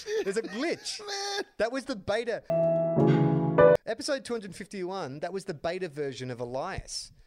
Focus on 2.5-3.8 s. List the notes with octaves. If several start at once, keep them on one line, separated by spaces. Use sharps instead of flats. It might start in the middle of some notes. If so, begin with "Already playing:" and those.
Already playing: E3 E5
D2 C#3 E3
B4 D5